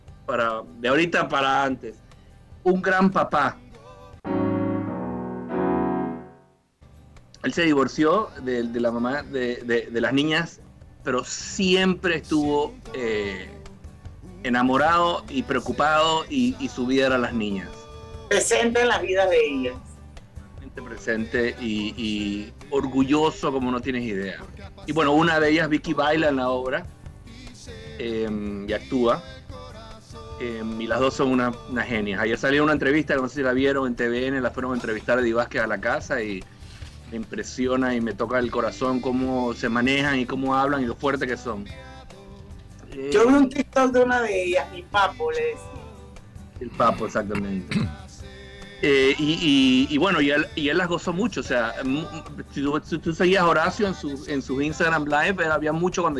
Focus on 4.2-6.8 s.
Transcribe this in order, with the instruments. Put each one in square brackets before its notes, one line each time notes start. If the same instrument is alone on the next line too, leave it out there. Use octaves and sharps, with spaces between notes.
[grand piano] G#1 G#2 F#3 C#4
E2 B2 F#3
E2 C#3 F#3 B3 E4